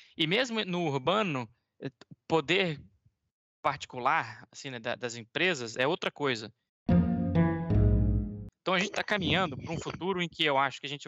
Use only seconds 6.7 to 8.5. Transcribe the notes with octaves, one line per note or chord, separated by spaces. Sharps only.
F#2 F3 A#3
E3
A#1 G#2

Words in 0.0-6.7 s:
E mesmo no urbano, poder particular assim, né, das empresas é outra coisa.